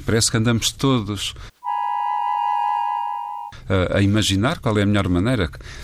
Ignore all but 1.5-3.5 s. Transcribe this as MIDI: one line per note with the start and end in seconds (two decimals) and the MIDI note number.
1.64 3.47 80
1.64 3.47 82
1.64 3.47 83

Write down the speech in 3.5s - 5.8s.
a, a imaginar qual é a melhor maneira.